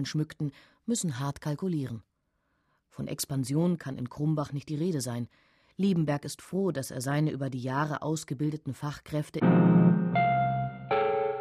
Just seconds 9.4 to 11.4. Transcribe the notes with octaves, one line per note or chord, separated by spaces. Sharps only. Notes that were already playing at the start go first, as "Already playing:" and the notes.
B2 D#3 F3 F#3 G#3 C4
C2 F5
G#4 A4 C#5 G5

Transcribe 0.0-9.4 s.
schmückten, müssen hart kalkulieren. Von Expansion kann in Krumbach nicht die Rede sein. Liebenberg ist froh, dass er seine über die Jahre ausgebildeten Fachkräfte